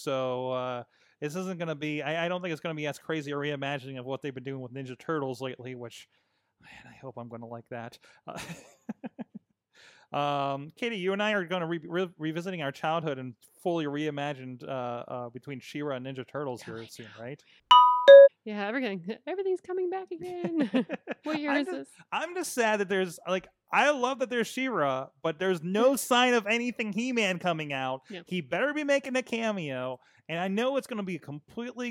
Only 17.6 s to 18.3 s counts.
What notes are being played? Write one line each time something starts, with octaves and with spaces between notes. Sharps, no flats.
B5 D#6
C#5